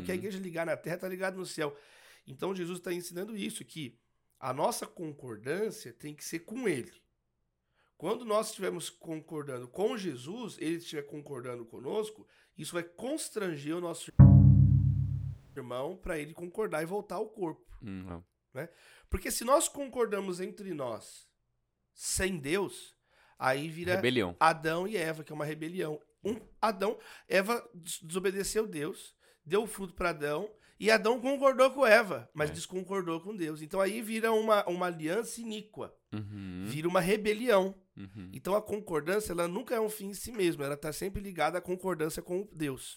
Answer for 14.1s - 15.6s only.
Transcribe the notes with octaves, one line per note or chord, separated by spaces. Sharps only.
C2 G2 C#3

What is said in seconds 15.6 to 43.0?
irmão para ele concordar e voltar ao corpo. Uhum. Né? Porque se nós concordamos entre nós sem Deus, aí vira rebelião. Adão e Eva, que é uma rebelião. Um, Adão, Eva desobedeceu Deus, deu o fruto para Adão, e Adão concordou com Eva, mas é. desconcordou com Deus. Então aí vira uma, uma aliança iníqua, uhum. vira uma rebelião. Uhum. Então a concordância ela nunca é um fim em si mesma, ela está sempre ligada à concordância com Deus.